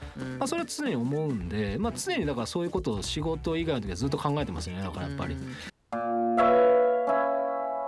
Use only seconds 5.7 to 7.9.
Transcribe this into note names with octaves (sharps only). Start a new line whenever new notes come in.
A#2
B4 C#5 E5 F5
C#4 E4